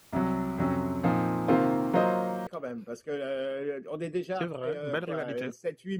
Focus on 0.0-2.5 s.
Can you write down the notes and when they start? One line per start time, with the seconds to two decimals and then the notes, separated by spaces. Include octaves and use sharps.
0.12 C2 C3 F#3
0.58 F2 C3 F#3 C#4
1.03 A#2 F3 C4 D#4
1.48 C3 D#3 A#3 F4 C5
1.93 F#3 A#3 F4 C5 D#5